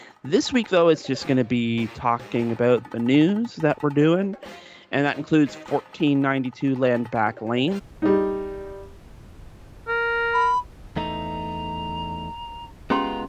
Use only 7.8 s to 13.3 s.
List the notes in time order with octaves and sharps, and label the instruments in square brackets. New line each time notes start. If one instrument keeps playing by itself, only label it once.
[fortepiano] G3 D#4
[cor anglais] A#4
[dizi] B5
[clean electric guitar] E2 A3 D#4 [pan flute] A#5
[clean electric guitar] G#3 B3 F4 [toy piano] C#4 G4 C6 [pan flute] A#5